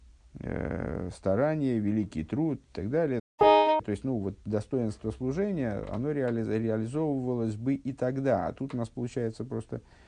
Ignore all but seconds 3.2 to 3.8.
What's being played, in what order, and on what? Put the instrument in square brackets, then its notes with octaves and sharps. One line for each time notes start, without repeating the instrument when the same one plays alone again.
[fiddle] D#4 [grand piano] G#4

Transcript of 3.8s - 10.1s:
То есть, ну, вот достоинство служения, оно реали, реализовывалось бы и тогда. А тут у нас получается просто